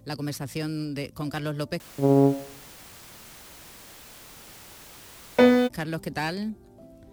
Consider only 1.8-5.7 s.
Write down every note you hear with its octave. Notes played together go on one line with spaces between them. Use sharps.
C#3
B3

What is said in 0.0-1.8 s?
conversación de, con Carlos López.